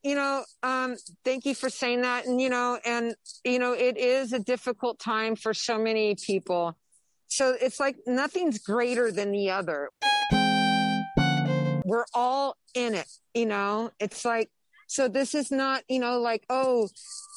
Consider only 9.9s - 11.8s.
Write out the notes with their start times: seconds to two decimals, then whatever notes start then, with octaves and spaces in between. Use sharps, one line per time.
10.02 G#5
10.31 E3 G#3 C4 G5
11.17 D3 F3 A#3 C#4 F#5
11.47 C5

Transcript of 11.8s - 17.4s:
We're all in it. You know, it's like so. This is not you know like oh